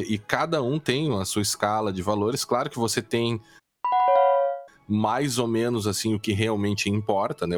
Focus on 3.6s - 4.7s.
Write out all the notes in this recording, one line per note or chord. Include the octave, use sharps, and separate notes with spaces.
B5
F#5
B5
C#5
F5